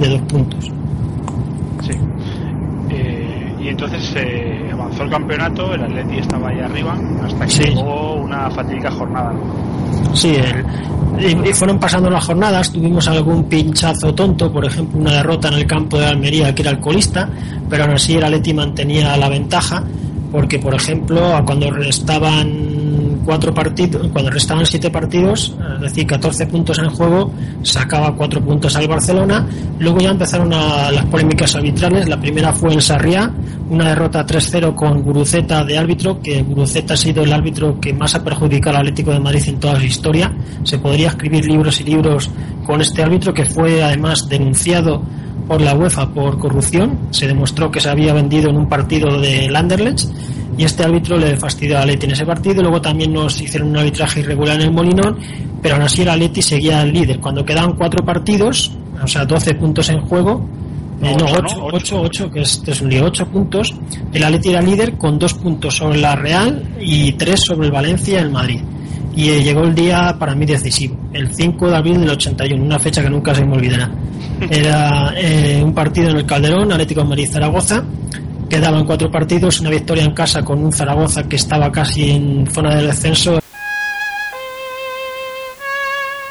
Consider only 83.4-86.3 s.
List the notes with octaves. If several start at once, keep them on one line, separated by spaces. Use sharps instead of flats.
G#5
C5
C#5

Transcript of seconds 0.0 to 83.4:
de dos puntos. Y entonces eh, avanzó el campeonato, el Atleti estaba ahí arriba, hasta que Sí. llegó una fatídica jornada. Sí, el- y, fueron pasando las jornadas, tuvimos algún pinchazo tonto, por ejemplo, una derrota en el campo de Almería, que era el colista, pero aún así el Atleti mantenía la ventaja, porque, por ejemplo, cuando restaban cuatro partidos, cuando restaban siete partidos, es decir, 14 puntos en juego, sacaba cuatro puntos al Barcelona. Luego ya empezaron a- las polémicas arbitrales. La primera fue en Sarriá, una derrota 3-0 con Guruceta de árbitro, que Guruceta ha sido el árbitro que más ha perjudicado al Atlético de Madrid en toda su historia. Se podría escribir libros y libros con este árbitro que fue además denunciado por la UEFA por corrupción. Se demostró que se había vendido en un partido de Anderlecht y este árbitro le fastidió a Leti en ese partido. Luego también nos hicieron un arbitraje irregular en el Molinón, pero aún así el Atleti seguía el líder. Cuando quedaban cuatro partidos, o sea, 12 puntos en juego, eh, No, 8, ¿no? 8, 8, que este es un lío, 8 puntos. El Atleti era líder con 2 puntos sobre la Real y 3 sobre el Valencia y el Madrid. Y eh, llegó el día para mí decisivo, el 5 de abril del 81, una fecha que nunca se me olvidará. Era eh, un partido en el Calderón, Atlético de Madrid-Zaragoza. Quedaban cuatro partidos, una victoria en casa con un Zaragoza que estaba casi en zona de descenso